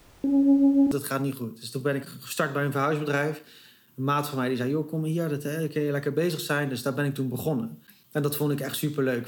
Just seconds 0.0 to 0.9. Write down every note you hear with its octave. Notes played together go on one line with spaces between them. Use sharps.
C#4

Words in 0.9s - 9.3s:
het gaat niet goed. Dus toen ben ik gestart bij een verhuisbedrijf. Een maat van mij die zei, joh, kom hier, dat, hè, dan kun je lekker bezig zijn. Dus daar ben ik toen begonnen. En dat vond ik echt superleuk.